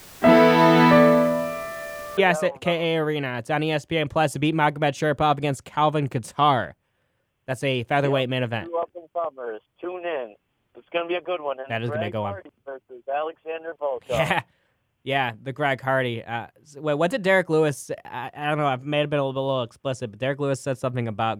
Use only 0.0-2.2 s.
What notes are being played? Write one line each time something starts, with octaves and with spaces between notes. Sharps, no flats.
E3 B3 E4 A4 E5
D5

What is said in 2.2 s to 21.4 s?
I don't know. CSKA Arena. It's on ESPN Plus to Zabit Magomedsharipov against Calvin Kattar. That's a featherweight main event. Two up and comers. Tune in. It's going to be a good one. And That is gonna Greg go on. Versus Alexander Volkov. Yeah. Yeah, the Greg Hardy. Uh, wait, what did Derrick Lewis? I, I don't know. I may have been a little, a little explicit, but Derrick Lewis said something about